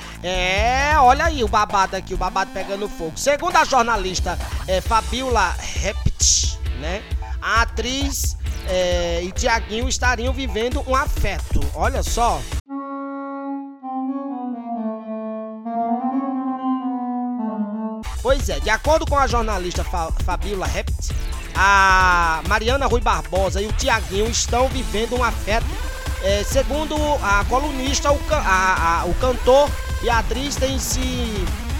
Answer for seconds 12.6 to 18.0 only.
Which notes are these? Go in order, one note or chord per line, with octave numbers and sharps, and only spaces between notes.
C#4
C4
C#4
B3
A#3
A3
A3
A#3
A#3
B3
C4
C#4
C4
C4
C4
C4
B3
A3
G#3
A3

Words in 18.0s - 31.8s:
Pois é, de acordo com a jornalista Fa Fabiola Rept, a Mariana Rui Barbosa e o Tiaguinho estão vivendo um afeto. É, segundo a colunista, o, ca- a- a- o cantor e a atriz têm se